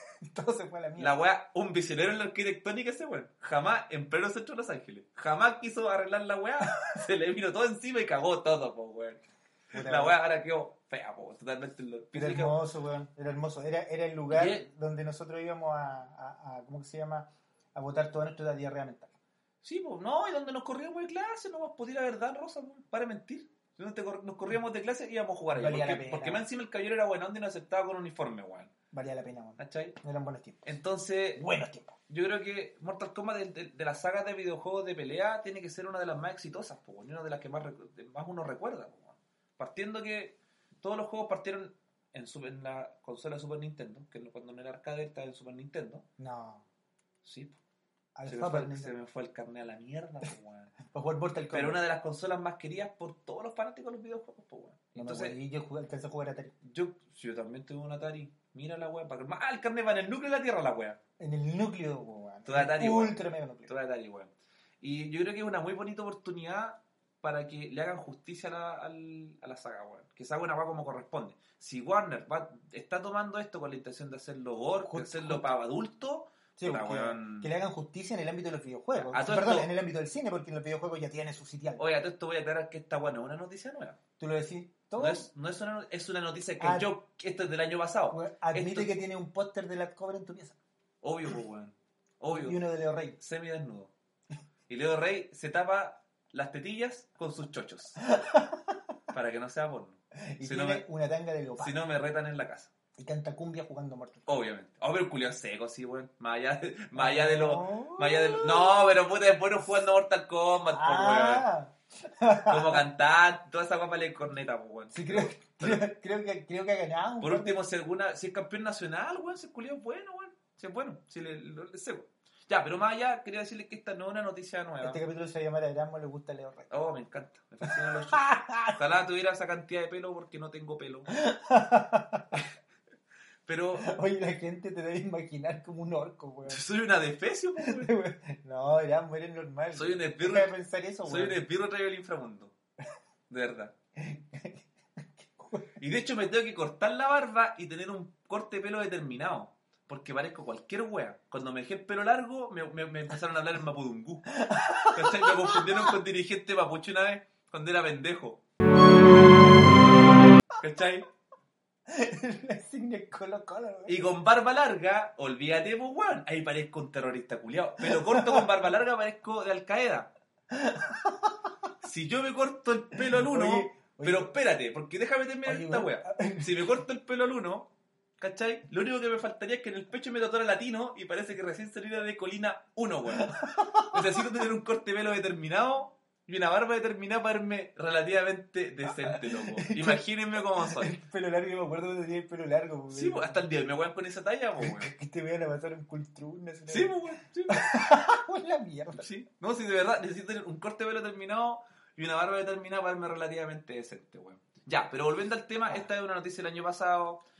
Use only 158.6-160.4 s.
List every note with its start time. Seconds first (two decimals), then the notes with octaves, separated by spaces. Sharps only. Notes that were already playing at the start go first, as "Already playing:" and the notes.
Already playing: G2 D3 F#3 A3
158.76 C#6
159.07 C6
159.66 C3 D#3 G3 C4